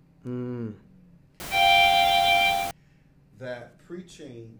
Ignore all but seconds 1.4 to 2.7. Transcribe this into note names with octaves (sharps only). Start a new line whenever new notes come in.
F5 G5